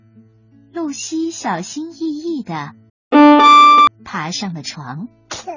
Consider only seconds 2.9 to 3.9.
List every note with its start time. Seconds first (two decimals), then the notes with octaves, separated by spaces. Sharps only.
3.12 D4
3.41 D6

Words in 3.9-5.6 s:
爬上了床，